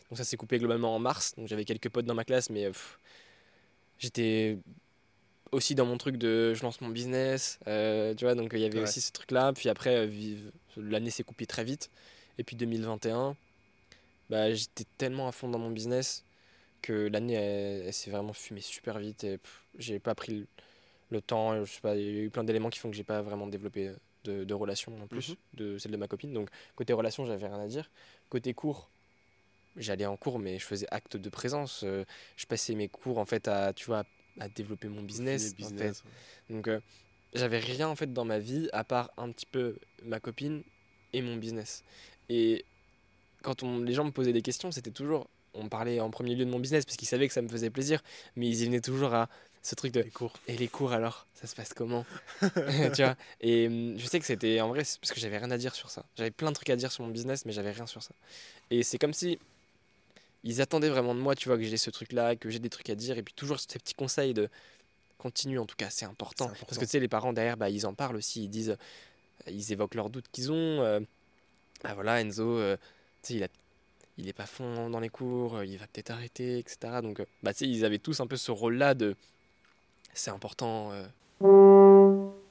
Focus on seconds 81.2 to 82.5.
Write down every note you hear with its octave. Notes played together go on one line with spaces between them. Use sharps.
G3